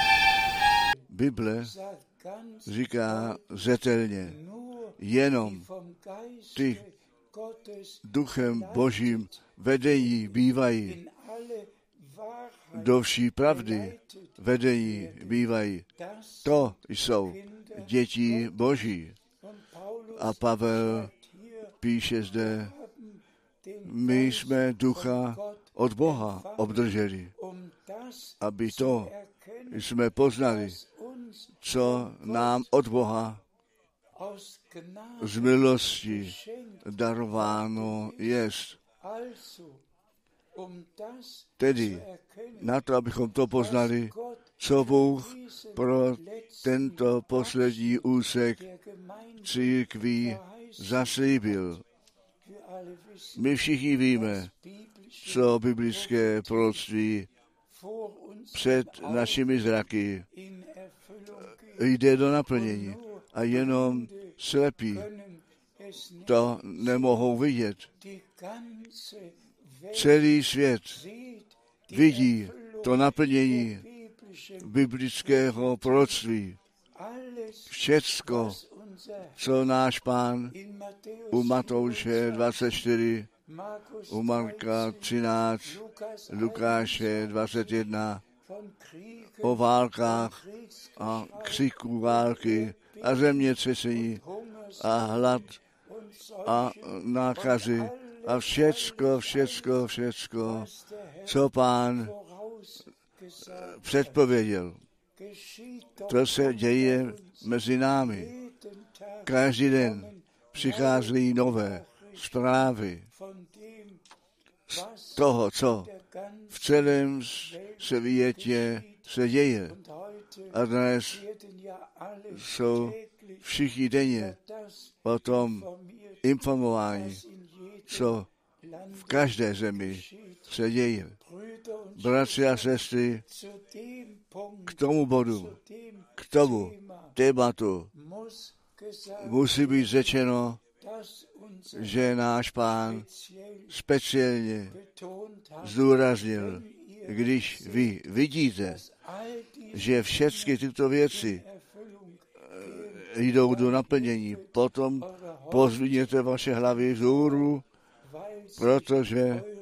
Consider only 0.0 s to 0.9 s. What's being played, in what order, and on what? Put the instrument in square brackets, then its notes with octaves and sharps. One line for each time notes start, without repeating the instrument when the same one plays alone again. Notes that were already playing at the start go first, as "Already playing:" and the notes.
Already playing: [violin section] G5 A5
G#5 A#5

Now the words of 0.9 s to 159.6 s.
Bible říká zetelně, jenom ty duchem Božím vedení bývají, do vší pravdy vedení bývají. To jsou děti Boží. A Pavel píše zde, my jsme ducha od Boha obdrželi, aby to jsme poznali, co nám od Boha z milosti darováno das Tedy na to, abychom to poznali, co Bůh pro tento poslední úsek církví zaslíbil. My všichni víme, co biblické proroctví před našimi zraky jde do naplnění a jenom slepí to nemohou vidět. Celý svět vidí to naplnění biblického proroctví. Všecko, co náš pán u Matouše 24, Markus u Marka 13, 13, Lukas Lukáše 21 von Kriegen o válkách a křiku války a zemětřesení a hlad a nákazy a všecko, všecko, všecko, co pán vorausgesagt předpověděl. To se děje mezi námi. Každý den přicházejí nové zprávy toho, co v celém světě se děje. A dnes jsou všichni denně o tom informování, co v každé zemi se děje. Bratři a sestry, k tomu bodu, k tomu tématu musí být řečeno, že náš pán speciálně zdůraznil, když vy vidíte, že všechny tyto věci Erfüllung jdou do naplnění, potom pozviněte vaše hlavy weil sich protože